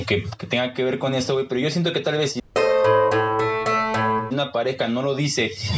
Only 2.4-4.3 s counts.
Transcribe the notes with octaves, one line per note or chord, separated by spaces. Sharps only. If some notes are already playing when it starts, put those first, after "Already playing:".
A3 C5 D#5
A2
A2
A3
A3
A2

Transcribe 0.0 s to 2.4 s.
que, que tenga que ver con esto, güey, pero yo siento que tal vez si